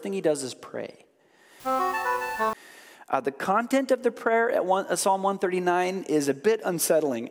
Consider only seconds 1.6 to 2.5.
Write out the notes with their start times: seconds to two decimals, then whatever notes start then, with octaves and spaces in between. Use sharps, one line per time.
1.65 C4
1.79 F#4
1.93 A5
2.05 B4
2.21 A5
2.39 A3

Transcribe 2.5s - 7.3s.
Uh, the content of the prayer at one, uh, Psalm 139 is a bit unsettling